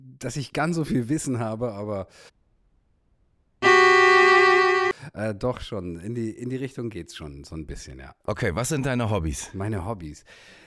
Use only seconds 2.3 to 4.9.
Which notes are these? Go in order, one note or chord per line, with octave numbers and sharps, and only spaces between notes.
F#4 G4